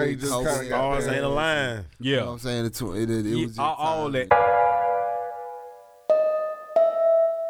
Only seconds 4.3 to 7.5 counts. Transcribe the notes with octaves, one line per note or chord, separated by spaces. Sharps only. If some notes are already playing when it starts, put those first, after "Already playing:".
B4 D5 F5 G#5 B5
D#5
E5